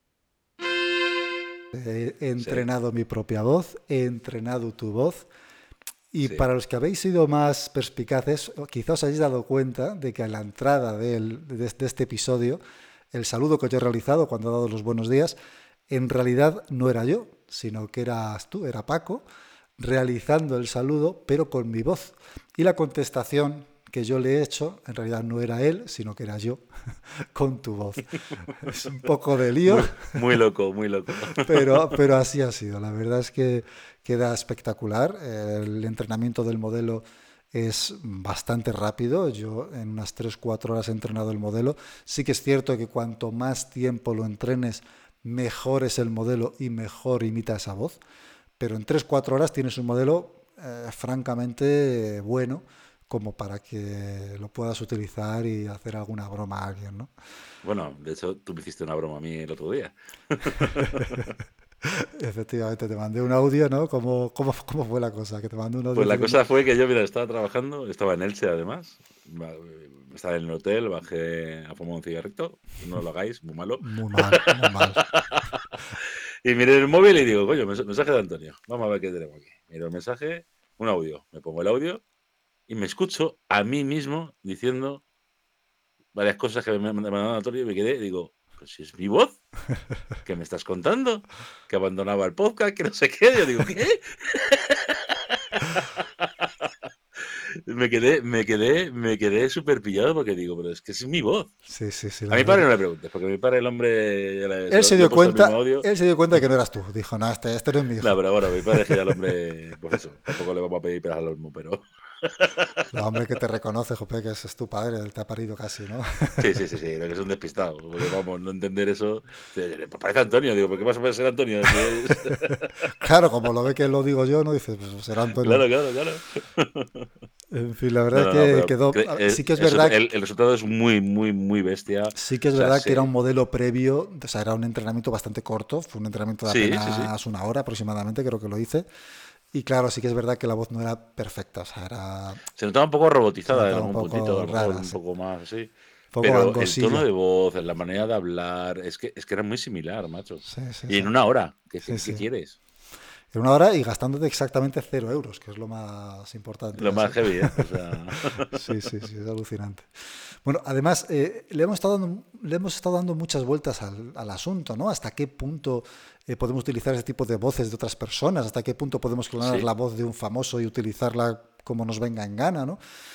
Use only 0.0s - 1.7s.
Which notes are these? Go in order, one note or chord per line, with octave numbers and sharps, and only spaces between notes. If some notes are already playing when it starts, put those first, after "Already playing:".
F4 C5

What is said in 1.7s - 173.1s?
he entrenado mi propia voz, he entrenado tu voz y para los que habéis sido más perspicaces, quizás os hayáis dado cuenta de que a la entrada de, este episodio, el saludo que yo he realizado cuando he dado los buenos días, en realidad no era yo, sino que eras tú, era Paco, realizando el saludo, pero con mi voz. Y la contestación que yo le he hecho, en realidad no era él, sino que era yo, con tu voz. Es un poco de lío. Muy, loco, muy loco. Pero, pero así ha sido. La verdad es que queda espectacular. El entrenamiento del modelo es bastante rápido. Yo en unas 3-4 horas he entrenado el modelo. Sí que es cierto que cuanto más tiempo lo entrenes, mejor es el modelo y mejor imita esa voz. Pero en 3-4 horas tienes un modelo eh, francamente bueno como para que lo puedas utilizar y hacer alguna broma a alguien, ¿no? Bueno, de hecho, tú me hiciste una broma a mí el otro día. Efectivamente, te mandé un audio, ¿no? ¿Cómo, cómo, cómo fue la cosa? Que te mandé un audio. Pues la cosa fue que yo, mira, estaba trabajando, estaba en Elche además, estaba en el hotel, bajé a fumar un cigarrito, no lo hagáis, muy malo. Muy mal, muy mal. y miré el móvil y digo, coño, mensaje de Antonio, vamos a ver qué tenemos aquí. Miro el mensaje, un audio, me pongo el audio y me escucho a mí mismo diciendo varias cosas que me mandó Antonio y me quedé, digo, pues si es mi voz, ¿qué me estás contando? Que abandonaba el podcast, que no sé qué. Yo digo, ¿qué? me quedé, me quedé, me quedé súper pillado porque digo, pero es que es mi voz. Sí, sí, sí. A mi padre no le preguntes, porque mi padre, el hombre. él, se dio cuenta, él se dio cuenta de que no eras tú. Dijo, no, este, este no es mi hijo. No, pero bueno, mi padre es que ya el hombre. Pues eso, tampoco le vamos a pedir peras al olmo, pero. El hombre que te reconoce, Jope, que es tu padre, él te ha parido casi, ¿no? Sí, sí, sí, sí, que es un despistado. Porque vamos, no entender eso. Pues parece Antonio, digo, ¿por qué vas a ser Antonio? claro, como lo ve que lo digo yo, no dices, pues será Antonio. Claro, claro, claro. En fin, la verdad es que quedó. sí que es verdad. El, el, resultado es muy, muy, muy bestia. Sí que es verdad que era un modelo previo, o sea, era un entrenamiento bastante corto, fue un entrenamiento de apenas una hora aproximadamente, creo que lo hice. Y claro, sí que es verdad que la voz no era perfecta, o sea, era... Se notaba un poco robotizada en algún puntito, rara, un poco más así. Pero el tono de voz, la manera de hablar, es que, es que era muy similar, macho. y en una hora, ¿qué, ¿qué quieres? En una hora y gastándote exactamente cero euros, que es lo más importante. Lo más heavy, ¿eh? sí, sí, sí, es alucinante. Bueno, además, eh, le, hemos estado dando, le hemos estado dando muchas vueltas al, al asunto, ¿no? Hasta qué punto eh, podemos utilizar ese tipo de voces de otras personas, hasta qué punto podemos clonar la voz de un famoso y utilizarla como nos venga en gana, ¿no?